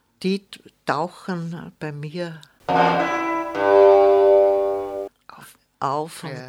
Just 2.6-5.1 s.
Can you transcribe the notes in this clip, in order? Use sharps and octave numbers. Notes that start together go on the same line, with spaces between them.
E2
E4
G2